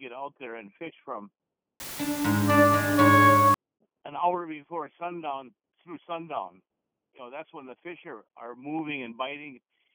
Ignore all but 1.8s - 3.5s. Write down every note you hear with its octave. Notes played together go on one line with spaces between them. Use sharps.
D4
G#2
D4 D5
G#3
G#2 C#5
G#2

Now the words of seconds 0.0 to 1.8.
get out there and fish from